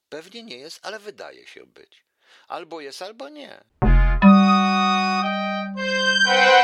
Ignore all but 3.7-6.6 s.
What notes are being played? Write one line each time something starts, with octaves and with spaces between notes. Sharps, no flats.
F1 G#3 F4
G3 F#4 D#6
D#5 G5
C5 G6
C4 B4 C5 F#5 G5